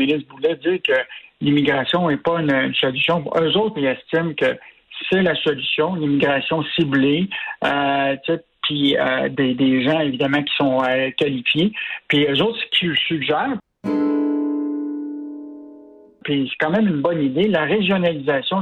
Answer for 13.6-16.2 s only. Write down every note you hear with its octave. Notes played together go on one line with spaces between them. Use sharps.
G#3 B3 D4 E4 G#4 A4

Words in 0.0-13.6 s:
ministre Boulet dire que l'immigration n'est pas une, une solution. Eux autres, ils estiment que c'est la solution, l'immigration ciblée, euh, puis euh, des, des gens évidemment qui sont euh, qualifiés. Puis eux autres, ce qu'ils suggèrent,